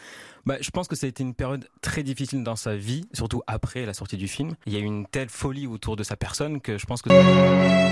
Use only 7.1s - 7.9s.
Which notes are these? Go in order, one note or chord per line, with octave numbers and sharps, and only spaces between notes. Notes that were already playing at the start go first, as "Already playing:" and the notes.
Already playing: F#2 C#3 F#3 C#5
E5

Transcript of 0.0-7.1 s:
bah, je pense que ça a été une période très difficile dans sa vie, surtout après la sortie du film. Il y a eu une telle folie autour de sa personne que je pense que